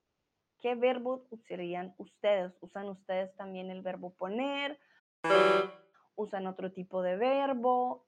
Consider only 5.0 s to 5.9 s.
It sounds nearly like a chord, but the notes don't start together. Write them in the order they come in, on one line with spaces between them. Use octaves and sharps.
E3 G3 F#3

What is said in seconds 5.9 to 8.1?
¿Usan otro tipo de verbo?